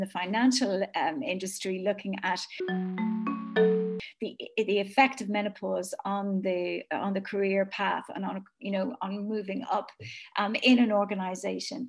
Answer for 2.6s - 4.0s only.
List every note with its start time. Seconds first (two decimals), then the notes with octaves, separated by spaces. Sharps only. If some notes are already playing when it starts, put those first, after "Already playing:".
Already playing: F#4
2.68 F#3
2.98 A3
3.27 C#4
3.56 F#3 A4